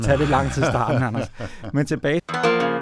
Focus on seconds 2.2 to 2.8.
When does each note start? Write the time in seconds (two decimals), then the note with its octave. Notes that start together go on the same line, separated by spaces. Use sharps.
2.29 E2
2.34 B3
2.43 F3 A#3
2.60 C#3